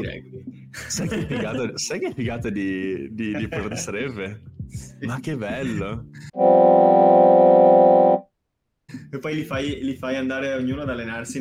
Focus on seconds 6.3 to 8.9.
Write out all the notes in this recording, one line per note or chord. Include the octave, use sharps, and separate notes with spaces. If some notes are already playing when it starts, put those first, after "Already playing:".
F3 G3 B3 C4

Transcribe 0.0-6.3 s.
di rugby. Sai che figata, sai che figata di, di, di sarebbe? Sì. Ma che bello!